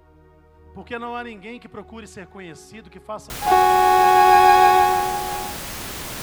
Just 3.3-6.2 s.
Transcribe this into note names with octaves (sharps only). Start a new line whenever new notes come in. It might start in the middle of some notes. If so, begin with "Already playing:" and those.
F#4 G#5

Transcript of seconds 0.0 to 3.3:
Porque não há ninguém que procure ser conhecido, que faça